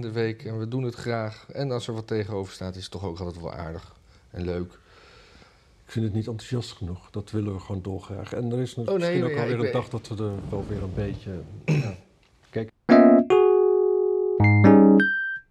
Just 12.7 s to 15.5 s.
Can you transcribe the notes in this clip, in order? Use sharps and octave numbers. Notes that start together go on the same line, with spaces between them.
A#3 B3 C#4 F4 D#5 E5
F#4 G#4
G#2 C7
G3 C#4 D#4 G#4
G6